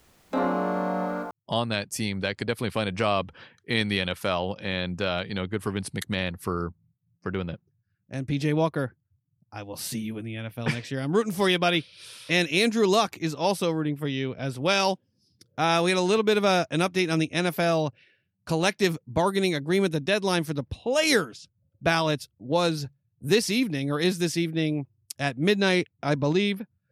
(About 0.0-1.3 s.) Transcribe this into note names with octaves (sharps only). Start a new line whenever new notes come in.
F#3 G#3 A#3 C4 D4 F4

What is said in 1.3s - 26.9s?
on that team that could definitely find a job in the NFL. And uh, you know, good for Vince McMahon for for doing that. and PJ Walker. I will see you in the NFL next year. I'm rooting for you, buddy. And Andrew Luck is also rooting for you as well. Uh, we had a little bit of a, an update on the NFL collective bargaining agreement. The deadline for the players' ballots was this evening, or is this evening at midnight, I believe.